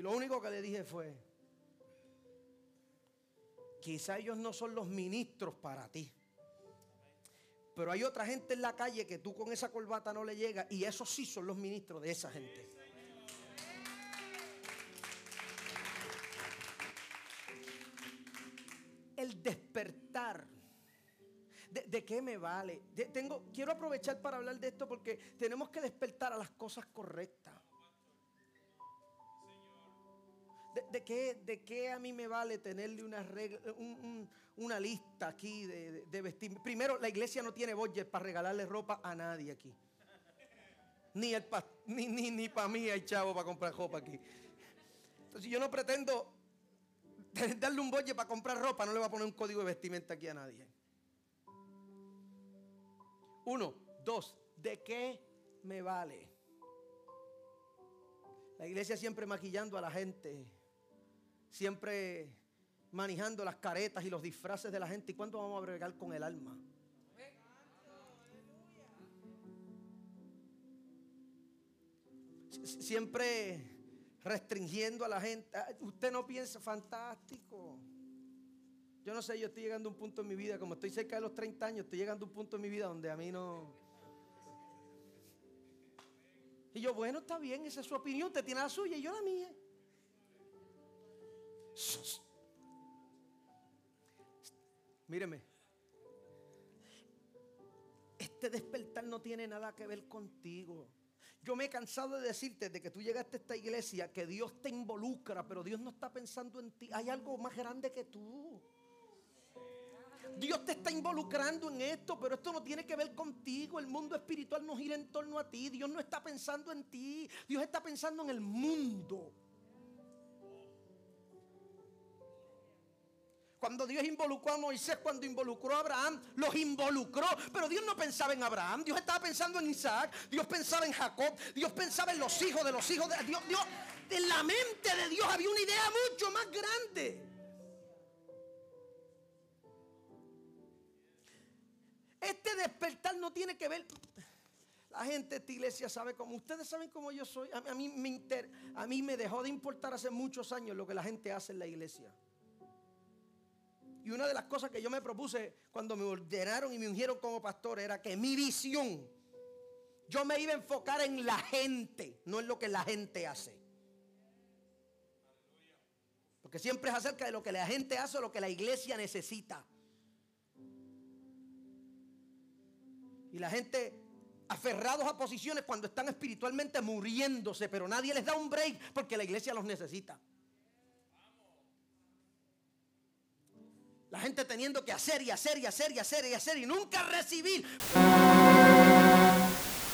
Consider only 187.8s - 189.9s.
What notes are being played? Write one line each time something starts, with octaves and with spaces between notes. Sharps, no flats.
C2 F#3 C5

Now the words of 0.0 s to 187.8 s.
lo único que le dije fue, quizá ellos no son los ministros para ti. Pero hay otra gente en la calle que tú con esa corbata no le llega y esos sí son los ministros de esa gente. El despertar. ¿De, qué me vale? tengo, quiero aprovechar para hablar de esto porque tenemos que despertar a las cosas correctas. ¿De, qué, de qué a mí me vale tenerle una, regla, un- un- una lista aquí de, de- vestir? Primero, la iglesia no tiene budget para regalarle ropa a nadie aquí. Ni, el ni, ni, ni para mí hay chavo para comprar ropa aquí. Entonces yo no pretendo darle un budget para comprar ropa, no le voy a poner un código de vestimenta aquí a nadie. Uno, dos, ¿de qué me vale? La iglesia siempre maquillando a la gente, siempre manejando las caretas y los disfraces de la gente. ¿Y cuánto vamos a bregar con el alma? Sie- Siempre restringiendo a la gente. Ah, Usted no piensa, fantástico. Yo no sé, yo estoy llegando a un punto en mi vida, como estoy cerca de los 30 años, estoy llegando a un punto en mi vida donde a mí no... Y yo, bueno, está bien, esa es su opinión, usted tiene la suya y yo la mía. Míreme, este despertar no tiene nada que ver contigo. Yo me he cansado de decirte de que tú llegaste a esta iglesia que Dios te involucra, pero Dios no está pensando en ti. Hay algo más grande que tú. Dios te está involucrando en esto, pero esto no tiene que ver contigo. El mundo espiritual no gira en torno a ti. Dios no está pensando en ti. Dios está pensando en el mundo. Cuando Dios involucró a Moisés, cuando involucró a Abraham, los involucró. Pero Dios no pensaba en Abraham, Dios estaba pensando en Isaac, Dios pensaba en Jacob, Dios pensaba en los hijos de los hijos de Dios. Dios en la mente de Dios había una idea mucho más grande. Este despertar no tiene que ver. La gente de esta iglesia sabe cómo. Ustedes saben cómo yo soy. A, mí me dejó de importar hace muchos años lo que la gente hace en la iglesia. Y una de las cosas que yo me propuse cuando me ordenaron y me ungieron como pastor era que mi visión, yo me iba a enfocar en la gente, no en lo que la gente hace. Porque siempre es acerca de lo que la gente hace o lo que la iglesia necesita. Y la gente aferrados a posiciones cuando están espiritualmente muriéndose, pero nadie les da un break porque la iglesia los necesita. La gente teniendo que hacer y hacer y hacer y hacer y hacer y nunca recibir